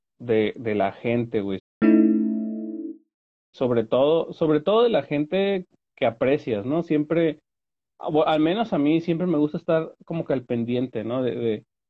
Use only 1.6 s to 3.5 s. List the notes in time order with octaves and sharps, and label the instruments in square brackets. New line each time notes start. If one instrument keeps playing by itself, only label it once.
[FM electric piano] A3 C#4 D#4 E4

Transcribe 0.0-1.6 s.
de, de la gente, güey.